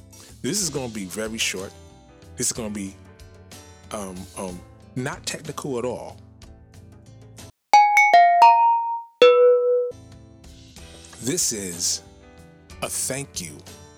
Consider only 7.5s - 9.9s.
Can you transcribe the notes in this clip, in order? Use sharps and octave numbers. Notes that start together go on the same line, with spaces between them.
G#5
C#7
F5
A#5
B4